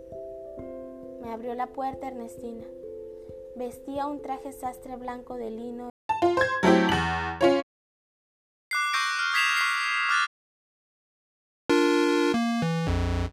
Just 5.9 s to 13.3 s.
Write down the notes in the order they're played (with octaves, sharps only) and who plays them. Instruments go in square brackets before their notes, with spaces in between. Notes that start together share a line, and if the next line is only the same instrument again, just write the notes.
[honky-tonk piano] A5
F4
C5 G#6
F#3 A3 C4 E4 G4
E2 F#7
C#4 F4 C#5
[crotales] D6 F#6 C7
C#6 E6 G6 A#6 C7 D7
F6
D#6 G#6 B6 C7 E7 F7
C#6 B6 C7
D6 F6 F#6 A6
[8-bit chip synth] D4 F4 A#4
A#3
E3
A#1 F2